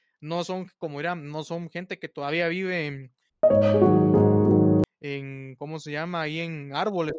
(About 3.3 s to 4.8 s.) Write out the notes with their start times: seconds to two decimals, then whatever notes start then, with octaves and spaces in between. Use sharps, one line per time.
3.43 D#5
3.50 G#2 C#5
3.74 G#4
3.82 D#3 F#3 F#4
4.14 G#2 G#4
4.45 D#3 F#3 G#4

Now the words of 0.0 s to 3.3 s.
no son como eran, no son gente que todavía vive en,